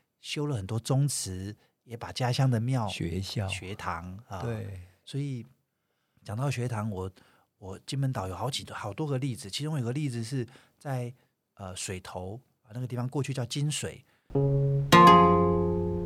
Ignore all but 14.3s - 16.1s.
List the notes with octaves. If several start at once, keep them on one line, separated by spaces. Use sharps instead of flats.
C#3
F3 A#3
F#2 G#4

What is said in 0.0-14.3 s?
修了很多宗祠，也把家乡的庙、学校、学堂啊，对，所以讲到学堂，我我金门岛有好几好多个例子，其中有个例子是在呃水头啊那个地方，过去叫金水，